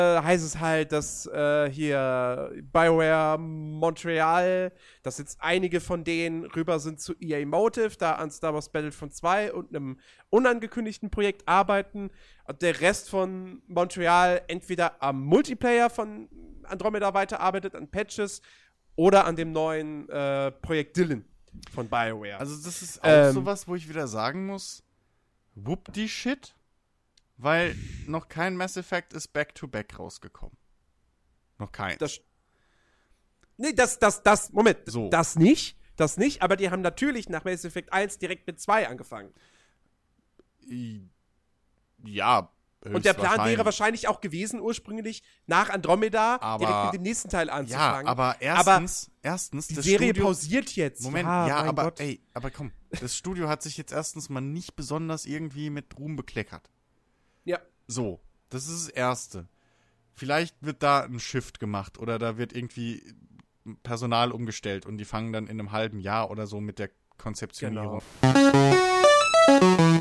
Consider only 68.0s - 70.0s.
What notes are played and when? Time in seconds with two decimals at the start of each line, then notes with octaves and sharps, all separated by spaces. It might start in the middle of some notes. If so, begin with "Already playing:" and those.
68.23 C3
68.35 C#4
68.54 C#3
68.72 F#4
69.04 D5
69.21 E6
69.34 E5
69.48 C#4
69.62 F#3
69.79 E3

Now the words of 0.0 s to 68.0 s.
heißt es halt, dass äh, hier BioWare Montreal, dass jetzt einige von denen rüber sind zu EA Motive, da an Star Wars Battlefront 2 und einem unangekündigten Projekt arbeiten. Und der Rest von Montreal entweder am Multiplayer von Andromeda weiterarbeitet, an Patches oder an dem neuen äh, Projekt Dylan von BioWare. also das ist auch Ähm. sowas, wo ich wieder sagen muss, whoop die Shit, weil noch kein Mass Effect ist Back-to-Back rausgekommen. Noch kein. Das. Nee, das, das, das, Moment, So. das nicht, das nicht, aber die haben natürlich nach Mass Effect 1 direkt mit 2 angefangen. Ja. Und der Plan wäre wahrscheinlich auch gewesen, ursprünglich nach Andromeda Aber- direkt mit dem nächsten Teil Ja, anzufangen. aber erstens, erstens, die das Serie Studio, pausiert jetzt. Moment, ja, mein aber Gott. ey, aber komm, das Studio hat sich jetzt erstens mal nicht besonders irgendwie mit Ruhm bekleckert. Ja. So, das ist das Erste. Vielleicht wird da ein Shift gemacht oder da wird irgendwie Personal umgestellt und die fangen dann in einem halben Jahr oder so mit der Konzeptionierung